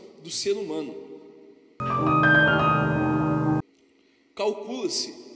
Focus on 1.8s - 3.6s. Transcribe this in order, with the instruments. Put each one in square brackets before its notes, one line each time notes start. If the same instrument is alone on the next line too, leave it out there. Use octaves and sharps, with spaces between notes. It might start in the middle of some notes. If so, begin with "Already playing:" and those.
Already playing: [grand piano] F1 D#6
D6
D#2 D#3
D#6
F1 G6
G6
D#2 D#3 F6
D#6
F1
D#2 D#3
F1
D#3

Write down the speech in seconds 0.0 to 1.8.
do ser humano.